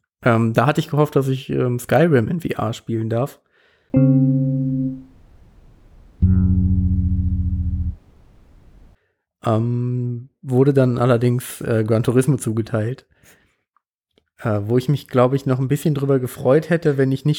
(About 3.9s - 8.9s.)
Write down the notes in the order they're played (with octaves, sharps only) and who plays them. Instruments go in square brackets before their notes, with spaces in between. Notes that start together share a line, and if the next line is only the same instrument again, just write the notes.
[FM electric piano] C#3 C4
[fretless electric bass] D#1 F#2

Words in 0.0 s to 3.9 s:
Ähm, da hatte ich gehofft, dass ich ähm, Skyrim in VR spielen darf.